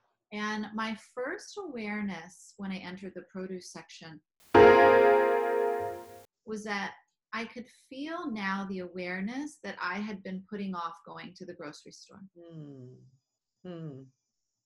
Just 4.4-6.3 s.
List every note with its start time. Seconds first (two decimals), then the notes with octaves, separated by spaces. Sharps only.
4.54 A#3 C4 F4 G#4 A#4 C5